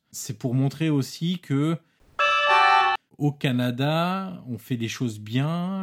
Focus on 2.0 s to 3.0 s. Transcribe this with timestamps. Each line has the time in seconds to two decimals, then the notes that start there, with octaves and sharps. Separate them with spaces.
2.19 D5 E6 G#6 E7
2.49 F#4 G4 G5 A5 A6